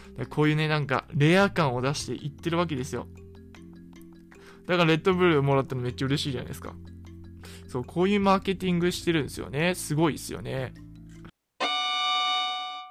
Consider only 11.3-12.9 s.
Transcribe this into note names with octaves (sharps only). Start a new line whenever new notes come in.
F#5 D6